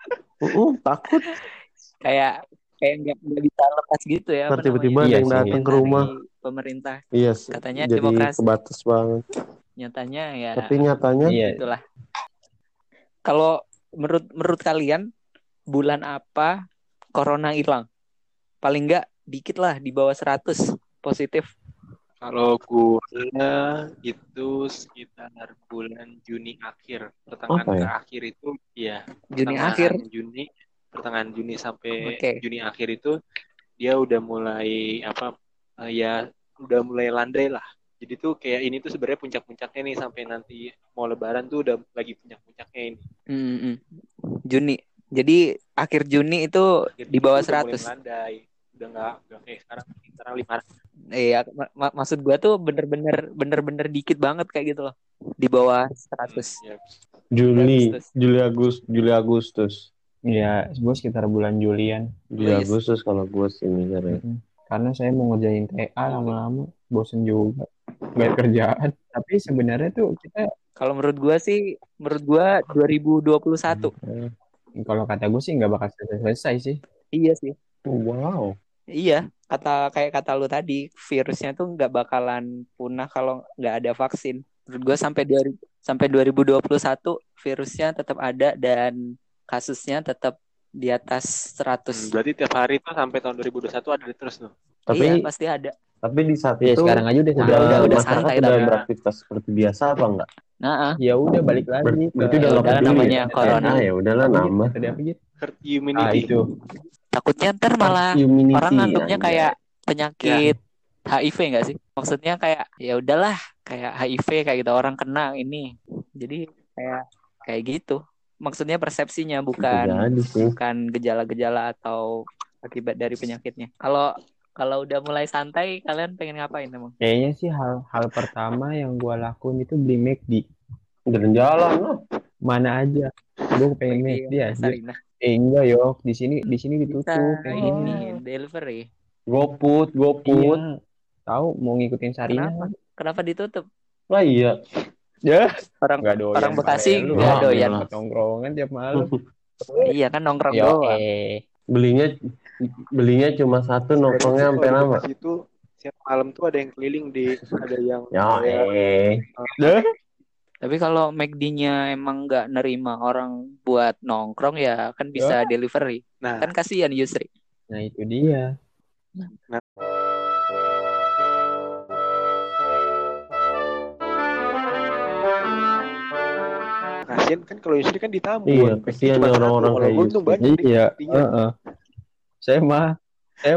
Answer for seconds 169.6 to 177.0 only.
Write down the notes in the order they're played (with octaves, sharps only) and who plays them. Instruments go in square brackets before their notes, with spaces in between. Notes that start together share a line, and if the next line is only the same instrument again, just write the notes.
[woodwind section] G2 D3 E5
G2 D3
G2 D3
G2 D3 E5
D2 D3
D2 D3 E5
D5
D2 D3 E4
D4
B3
C4
B3
D2 D3 C4
B3
F#3
G3
F#2 D3 A3
C4
F#2 D3 D4
G3
A3
D3 F#3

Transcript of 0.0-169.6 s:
Uh-uh, takut. Kayak kayak nggak nggak bisa lepas gitu ya. Ntar tiba-tiba ada yang sih. datang ke rumah. pemerintah. Iya, s- Katanya jadi demokrasi. kebatas banget. Nyatanya ya Tapi nyatanya, iya itulah. Kalau menurut menurut kalian bulan apa corona hilang? Paling nggak dikit lah di bawah 100 positif. kalau gue itu sekitar bulan Juni akhir pertengahan Apa ya? ke akhir itu ya Juni akhir. Juni pertengahan Juni sampai Oke. Juni akhir itu dia udah mulai apa eh, ya udah mulai landai lah jadi tuh kayak ini tuh sebenarnya puncak-puncaknya nih sampai nanti mau lebaran tuh udah lagi puncak-puncaknya ini Hmm, hmm. Juni. Jadi akhir Juni itu Akhir di bawah Juni udah mulai 100. melandai udah nggak udah kayak sekarang sekarang lima Iya, ma- ma- maksud gua tuh bener-bener bener-bener dikit banget kayak gitu loh. Di bawah 100. ya. Juli, Agustus. Juli Agustus, Juli Agustus. Ya gue sekitar bulan Julian Juli Yes. Agustus kalau gue sih mikirnya. Mm-mm. karena saya mau ngerjain TA lama-lama bosen juga ada kerjaan tapi sebenarnya tuh kita Kalau menurut gua sih, menurut gua 2021. eh, kalau kata gue sih nggak bakal selesai-selesai sih Iya sih. Wow. Iya, kata kayak kata lu tadi, virusnya tuh nggak bakalan punah kalau nggak ada vaksin. Menurut gua sampai 2000 sampai 2021 virusnya tetap ada dan kasusnya tetap di atas 100. Hmm, berarti tiap hari tuh sampai tahun 2021 ada terus tuh Tapi iya, pasti ada. tapi di saat ya itu sekarang aja udah udah, udah- udah santai udah tapi- beraktivitas seperti biasa apa enggak? Nah, ah. ya udah balik lagi Ber- berarti udah Ya peduli namanya ya? corona. Ah, ya udahlah Apa gitu? apa gitu? herd ah immunity itu takutnya ntar malah orang nganggapnya anjay. kayak penyakit HIV enggak sih? Maksudnya kayak ya udahlah, kayak HIV kayak gitu orang kena ini. Jadi kayak kayak gitu. Maksudnya persepsinya bukan sih. bukan gejala-gejala atau akibat dari penyakitnya. Kalau kalau udah mulai santai, kalian pengen ngapain emang? kayaknya sih hal hal pertama yang gua lakuin itu beli McD Jalan-jalan lah. mana aja gue pengen McD Iya, Sarina. eh enggak yok di sini di sini ditutup Kita kayak ini gini delivery. GoPut, GoPut. iya tahu mau ngikutin Sarina Kenapa? Kenapa ditutup? Lah iya. Ya Orang nggak doyan orang Bekasi Lu nggak doyan. ikut tongkrongan tiap malam iya kan nongkrong yo doang. eh Belinya belinya cuma satu nongkrongnya sampai lama. Bekasi itu setiap malam tuh ada yang keliling di ada yang Ya kayak eh. Tapi kalau McD-nya emang nggak nerima orang buat nongkrong ya kan bisa delivery. nah Kan kasihan Yusri. nah itu dia nah